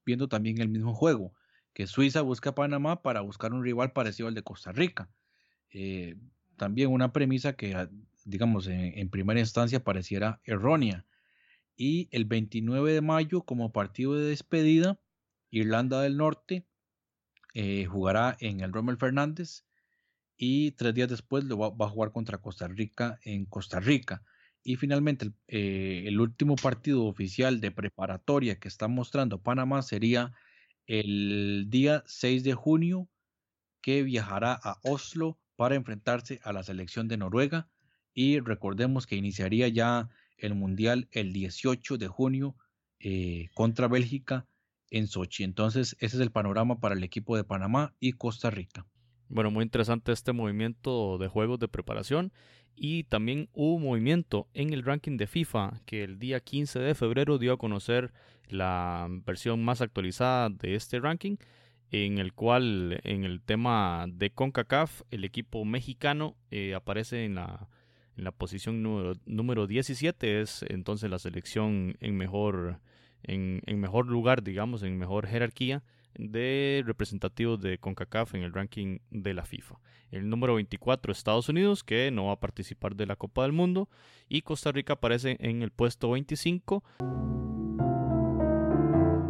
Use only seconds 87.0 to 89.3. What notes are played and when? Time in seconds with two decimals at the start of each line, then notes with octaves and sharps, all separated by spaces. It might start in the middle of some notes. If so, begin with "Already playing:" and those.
Already playing: C3 F#4 F#5
87.11 D2
87.34 D2
87.56 E3
87.79 C3 F4 F5
88.02 D2
88.10 E4 E5
88.25 D2
88.40 D#4 D#5
88.48 E3
88.70 D3 F4 F5
88.93 F2 E4 E5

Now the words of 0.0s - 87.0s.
viendo también el mismo juego, que Suiza busca a Panamá para buscar un rival parecido al de Costa Rica. Eh, también una premisa que, digamos, en primera instancia pareciera errónea. Y el 29 de mayo, como partido de despedida, Irlanda del Norte eh, jugará en el Rommel Fernández y tres días después lo va, a jugar contra Costa Rica en Costa Rica. Y finalmente eh, el, último partido oficial de preparatoria que está mostrando Panamá sería el día 6 de junio que viajará a Oslo para enfrentarse a la selección de Noruega y recordemos que iniciaría ya el Mundial el 18 de junio eh, contra Bélgica en Sochi. Entonces, ese es el panorama para el equipo de Panamá y Costa Rica. Bueno, muy interesante este movimiento de juegos de preparación y también hubo movimiento en el ranking de FIFA que el día 15 de febrero dio a conocer la versión más actualizada de este ranking en el cual en el tema de CONCACAF el equipo mexicano eh, aparece en la, en la posición número, número 17 es entonces la selección en mejor en, en mejor lugar digamos en mejor jerarquía de representativos de CONCACAF en el ranking de la FIFA. El número 24 Estados Unidos, que no va a participar de la Copa del Mundo, y Costa Rica aparece en el puesto 25,